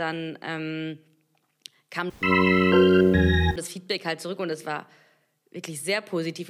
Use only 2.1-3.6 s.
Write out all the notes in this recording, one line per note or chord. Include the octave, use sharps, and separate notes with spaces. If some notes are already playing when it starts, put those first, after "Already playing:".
F#2 B5 C6 E6
F#4 B4 F6 G6
E2 G#5 A#6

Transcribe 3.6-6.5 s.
das Feedback halt zurück und es war wirklich sehr positiv